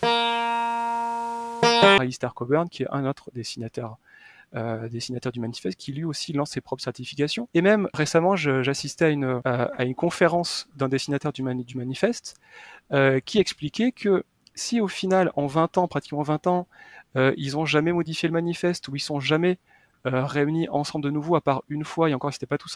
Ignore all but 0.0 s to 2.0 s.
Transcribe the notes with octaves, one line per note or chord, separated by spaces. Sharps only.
A#3
A#3
G3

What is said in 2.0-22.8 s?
Alistair Coburn, qui est un autre des du manifeste qui lui aussi lance ses propres certifications. Et même récemment, j'assistais à une, à une conférence d'un des signataires du, du manifeste qui expliquait que si au final, en 20 ans, pratiquement 20 ans, euh, ils ont jamais modifié le manifeste ou ils sont jamais euh, réunis ensemble de nouveau, à part une fois, et encore, ils n'étaient pas tous